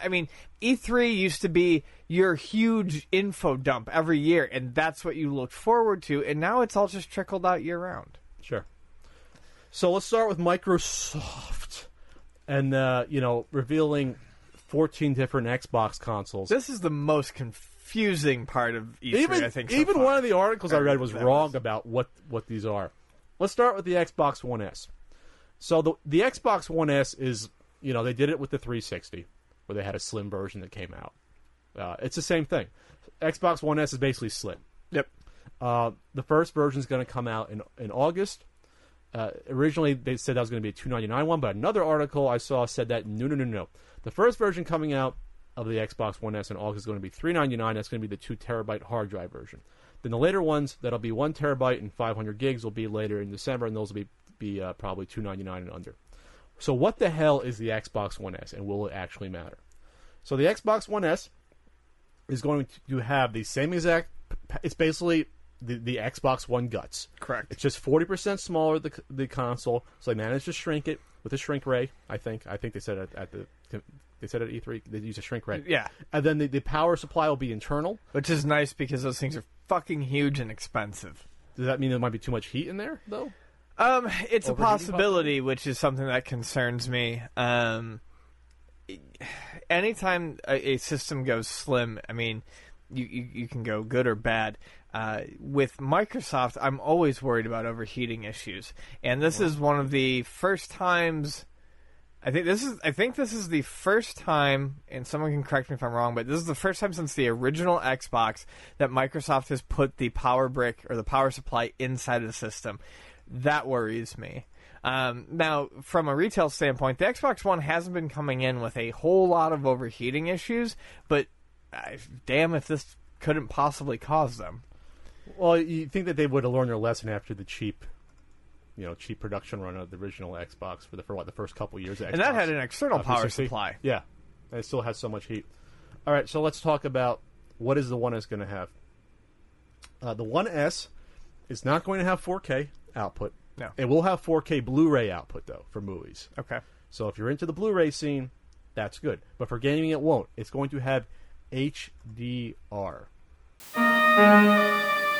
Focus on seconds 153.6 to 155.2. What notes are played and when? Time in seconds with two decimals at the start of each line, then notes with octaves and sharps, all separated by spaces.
153.76 A#3 D#5
154.17 G#3
154.57 D5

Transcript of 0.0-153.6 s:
I mean, E3 used to be your huge info dump every year, and that's what you looked forward to. And now it's all just trickled out year round. Sure. So let's start with Microsoft, and uh, you know, revealing 14 different Xbox consoles. This is the most confusing part of E3. even I think so even far. one of the articles I read was That wrong was- about what what these are. Let's start with the Xbox One S. So the the Xbox One S is you know they did it with the 360 where they had a slim version that came out. Uh, it's the same thing. Xbox One S is basically slim. Yep. Uh, the first version is going to come out in in August. Uh, originally, they said that was going to be a two ninety nine one, but another article I saw said that no, no, no, no. The first version coming out of the Xbox One S in August is going to be three ninety nine. That's going to be the two terabyte hard drive version. Then the later ones that'll be one terabyte and five hundred gigs will be later in December, and those will be be uh, probably two ninety nine and under. So what the hell is the Xbox One S, and will it actually matter? So the Xbox One S is going to have the same exact. It's basically the, the Xbox One guts. Correct. It's just forty percent smaller the the console, so they managed to shrink it with a shrink ray. I think. I think they said it at the they said at E3 they use a shrink ray. Yeah. and then the, the power supply will be internal. Which is nice because those things are fucking huge and expensive. Does that mean there might be too much heat in there though? Um, it's a possibility, which is something that concerns me. Um, anytime a, a system goes slim, I mean, you, you, you can go good or bad. Uh, with Microsoft, I'm always worried about overheating issues, and this is one of the first times. I think this is. I think this is the first time, and someone can correct me if I'm wrong, but this is the first time since the original Xbox that Microsoft has put the power brick or the power supply inside of the system. That worries me. Um, now, from a retail standpoint, the Xbox One hasn't been coming in with a whole lot of overheating issues, but uh, damn if this couldn't possibly cause them. Well, you think that they would have learned their lesson after the cheap, you know, cheap production run of the original Xbox for the for what the first couple years. Of And that had an external Uh, power 360. supply. Yeah, and it still has so much heat. All right, so let's talk about what is the One S going to have. Uh, the One S is not going to have 4K output. No. It will have 4K Blu-ray output though for movies. Okay. So if you're into the Blu-ray scene, that's good. But for gaming, it won't. It's going to have HDR.